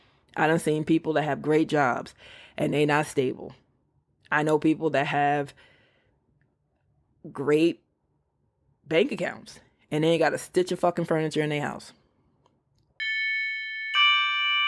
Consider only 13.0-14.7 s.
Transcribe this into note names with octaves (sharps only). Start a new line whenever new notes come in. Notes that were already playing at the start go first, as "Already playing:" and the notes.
Already playing: A6 C#7 G7
D6 G6 D7 F#7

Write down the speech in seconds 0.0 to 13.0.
I don't seen people that have great jobs and they not stable. I know people that have great bank accounts and they ain't got a stitch of fucking furniture in their house.